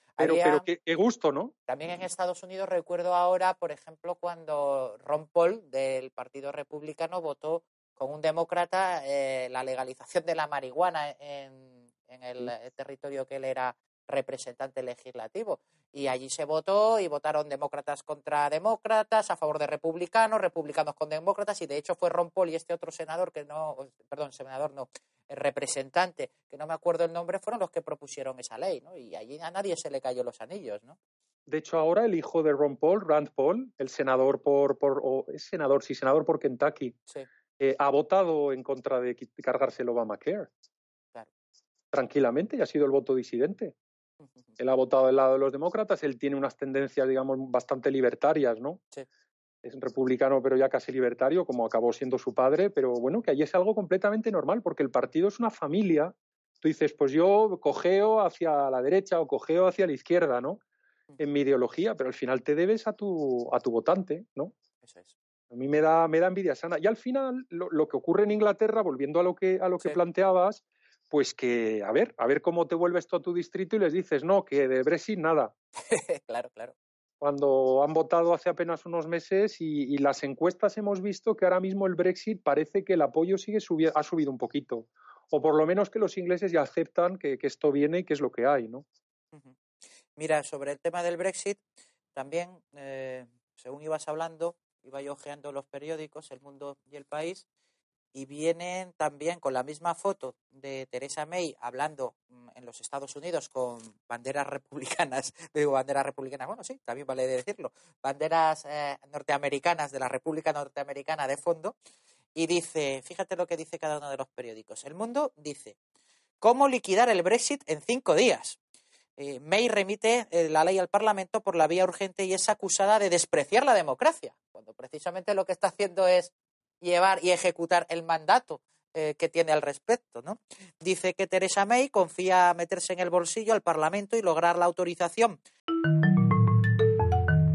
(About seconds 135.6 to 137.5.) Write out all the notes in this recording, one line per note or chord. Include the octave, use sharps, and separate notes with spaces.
E4
D#3
F#3
A#2
A2
A2
A6
A4
F2
F#5
D#3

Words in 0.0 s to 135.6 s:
Pero, Había, pero qué, qué, gusto, ¿no? También en Estados Unidos recuerdo ahora, por ejemplo, cuando Ron Paul del Partido Republicano votó con un demócrata eh, la legalización de la marihuana en, en el territorio que él era representante legislativo. Y allí se votó y votaron demócratas contra demócratas, a favor de republicanos, republicanos con demócratas, y de hecho fue Ron Paul y este otro senador que no, perdón, senador no, el representante, que no me acuerdo el nombre, fueron los que propusieron esa ley, ¿no? Y allí a nadie se le cayó los anillos, ¿no? De hecho, ahora el hijo de Ron Paul, Rand Paul, el senador por, por o es senador, sí, senador por Kentucky, sí. eh, ha votado en contra de cargarse el Obamacare. Claro. Tranquilamente y ha sido el voto disidente. Él ha votado del lado de los demócratas, él tiene unas tendencias, digamos, bastante libertarias, ¿no? Sí. Es republicano, pero ya casi libertario, como acabó siendo su padre, pero bueno, que allí es algo completamente normal, porque el partido es una familia. Tú dices, pues yo cogeo hacia la derecha o cogeo hacia la izquierda, ¿no? En mi ideología, pero al final te debes a tu, a tu votante, ¿no? Eso es. A mí me da, me da envidia sana. Y al final, lo, lo que ocurre en Inglaterra, volviendo a lo que, a lo que sí. planteabas, pues que, a ver, a ver cómo te vuelves tú a tu distrito y les dices, no, que de Brexit nada. claro, claro. Cuando han votado hace apenas unos meses y, y, las encuestas hemos visto que ahora mismo el Brexit parece que el apoyo sigue subi ha subido un poquito. O por lo menos que los ingleses ya aceptan que, que esto viene y que es lo que hay, ¿no? Uh -huh. Mira, sobre el tema del Brexit, también, eh, según ibas hablando, iba yo ojeando los periódicos, El Mundo y El País, y vienen también con la misma foto de Teresa May hablando mm, en los Estados Unidos con banderas republicanas, digo banderas republicanas, bueno, sí, también vale decirlo, banderas eh, norteamericanas de la República Norteamericana de fondo, y dice, fíjate lo que dice cada uno de los periódicos. El Mundo dice, ¿cómo liquidar el Brexit en cinco días? Eh, May remite eh, la ley al Parlamento por la vía urgente y es acusada de despreciar la democracia, cuando precisamente lo que está haciendo es llevar y ejecutar el mandato eh, que tiene al respecto. ¿no? Dice que Teresa May confía meterse en el bolsillo al Parlamento y lograr la autorización